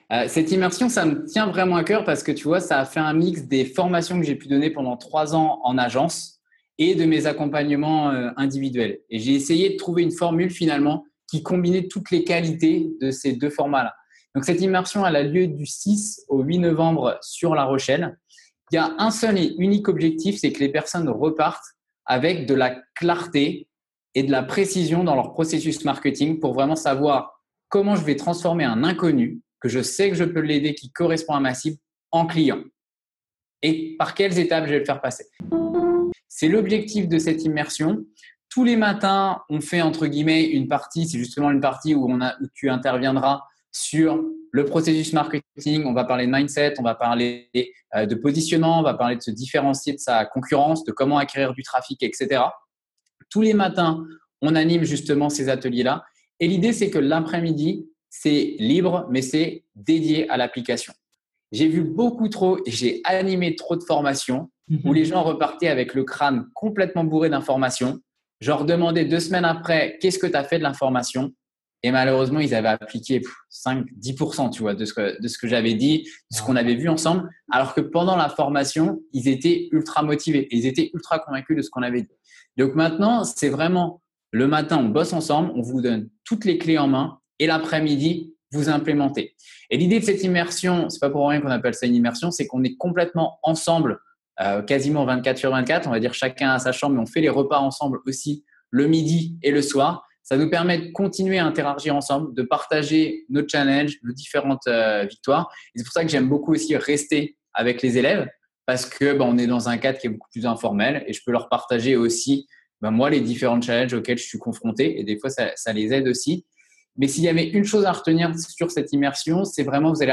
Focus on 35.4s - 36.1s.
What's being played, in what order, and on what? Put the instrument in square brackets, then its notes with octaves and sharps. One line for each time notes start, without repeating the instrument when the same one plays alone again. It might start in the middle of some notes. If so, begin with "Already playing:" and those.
Already playing: [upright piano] G1 F2 E3 A3
[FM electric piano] E4
F4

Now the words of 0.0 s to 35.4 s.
Euh, cette immersion, ça me tient vraiment à cœur parce que tu vois, ça a fait un mix des formations que j'ai pu donner pendant trois ans en agence et de mes accompagnements euh, individuels. Et j'ai essayé de trouver une formule finalement qui combinait toutes les qualités de ces deux formats-là. Donc cette immersion, elle a lieu du 6 au 8 novembre sur La Rochelle. Il y a un seul et unique objectif, c'est que les personnes repartent avec de la clarté et de la précision dans leur processus marketing pour vraiment savoir comment je vais transformer un inconnu que je sais que je peux l'aider, qui correspond à ma cible, en client. Et par quelles étapes je vais le faire passer.